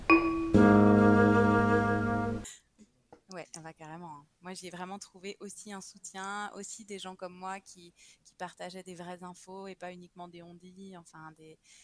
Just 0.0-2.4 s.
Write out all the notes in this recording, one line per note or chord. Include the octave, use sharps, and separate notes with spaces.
E4
G#2 A#3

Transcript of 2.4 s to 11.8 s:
Ouais, ah bah, carrément. hein. Moi, j'y ai vraiment trouvé aussi un soutien, aussi des gens comme moi qui, qui partageaient des vraies infos et pas uniquement des on-dit, enfin des,